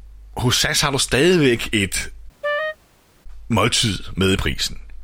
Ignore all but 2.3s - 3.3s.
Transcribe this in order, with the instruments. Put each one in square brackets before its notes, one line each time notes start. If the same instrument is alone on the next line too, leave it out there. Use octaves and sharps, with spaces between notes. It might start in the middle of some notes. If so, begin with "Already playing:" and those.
[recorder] D5
D#5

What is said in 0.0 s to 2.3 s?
hos SAS har du stadigvæk et